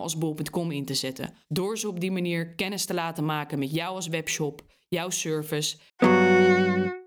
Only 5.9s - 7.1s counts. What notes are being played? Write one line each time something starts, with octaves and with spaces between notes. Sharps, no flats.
G2 F#3 B3 F#4